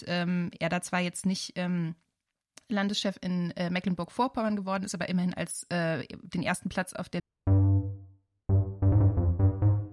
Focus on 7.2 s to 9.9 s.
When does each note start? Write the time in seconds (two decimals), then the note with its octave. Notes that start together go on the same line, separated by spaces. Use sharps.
7.47 G2
8.49 G2
8.82 G2
8.92 G#2
9.00 G2
9.17 F2
9.39 G2
9.62 G#2